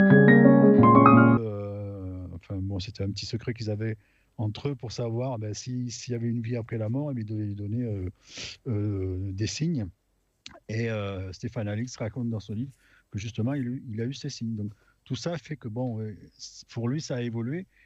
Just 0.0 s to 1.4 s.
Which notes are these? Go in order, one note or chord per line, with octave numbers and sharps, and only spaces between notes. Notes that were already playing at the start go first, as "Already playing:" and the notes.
Already playing: G3 G#6
C#3 G#6
A#3 A#6
C#4
G#3
A#2 C6
C#4 C#6
D#6
A#2 F6